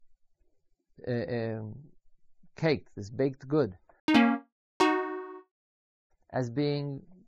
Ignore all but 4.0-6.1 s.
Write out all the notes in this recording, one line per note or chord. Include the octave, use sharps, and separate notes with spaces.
D#4
A#3 C#4
D#4 F#4